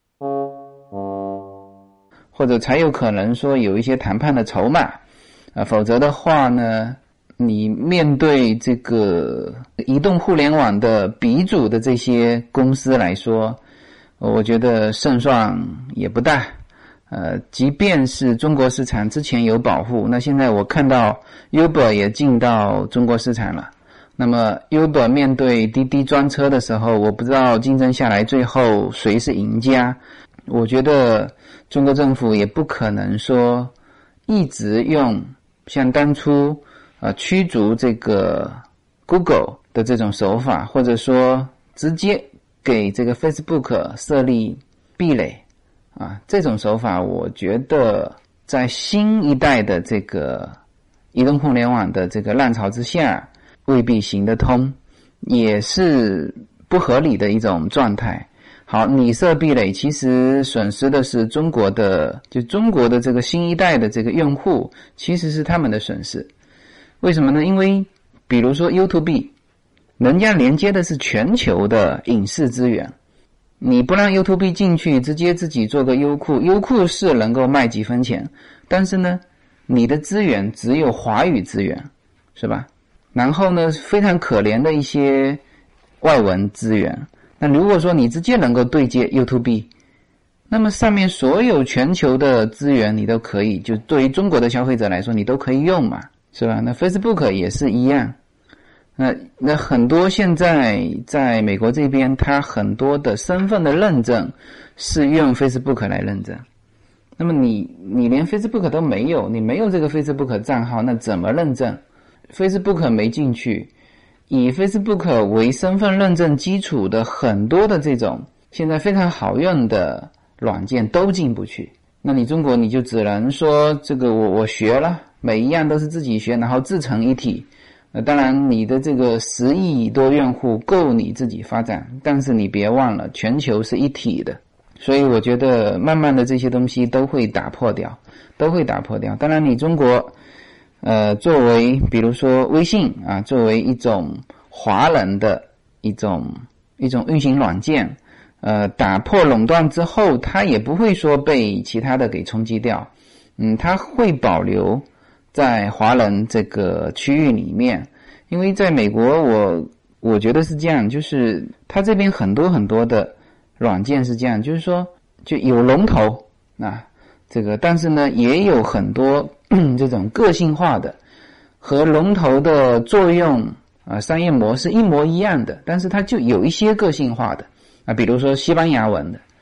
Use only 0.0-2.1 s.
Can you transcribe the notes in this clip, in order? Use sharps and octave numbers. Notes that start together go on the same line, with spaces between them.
C#3
G2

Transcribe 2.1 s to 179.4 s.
或者才有可能说有一些谈判的筹码啊，否则的话呢？你面对这个移动互联网的鼻祖的这些公司来说，我觉得胜算也不大。呃，即便是中国市场之前有保护，那现在我看到 Uber 也进到中国市场了。那么 Uber 面对滴滴专车的时候，我不知道竞争下来最后谁是赢家。我觉得中国政府也不可能说一直用像当初。啊，驱逐这个 Google 的这种手法，或者说直接 给这个 Facebook 设立 壁垒啊，这种手法，我觉得在新一代的这个移动互联网的这个浪潮之下，未必行得通，也是不合理的一种状态。好，你设壁垒，其实损失的是中国的，就中国的这个新一代的这个用户，其实是他们的损失。为什么呢？因为 比如说 YouTube，人家连接的是全球的影视资源，你不让 YouTube 进去，直接自己做个优酷，优酷是能够卖几分钱，但是呢，你的资源只有华语资源，是吧？然后呢，非常可怜的一些外文资源。那如果说你直接能够对接 YouTube，那么上面所有全球的资源你都可以，就对于中国的消费者来说，你都可以用嘛，是吧？那 Facebook 也是一样。那那很多现在在美国这边，它很多的身份的认证 是用 Facebook 来认证。那么你你连 Facebook 都没有，你没有这个 Facebook 账号，那怎么认证？Facebook 没进去。以 Facebook 为身份认证基础的很多的这种现在非常好用的软件都进不去。那你中国你就只能说这个我我学了，每一样都是自己学，然后自成一体。呃，当然你的这个十亿多用户够你自己发展，但是你别忘了全球是一体的。所以我觉得慢慢的这些东西都会打破掉，都会打破掉。当然你中国。呃，作为比如说微信啊，作为一种华人的一种一种运行软件，呃，打破垄断之后，它也不会说被其他的给冲击掉，嗯，它会保留在华人这个区域里面，因为在美国，我我觉得是这样，就是它这边很多很多的软件是这样，就是说就有龙头啊，这个，但是呢，也有很多。这种个性化的和龙头的作用啊，商业模式一模一样的，但是它就有一些个性化的啊，比如说西班牙文的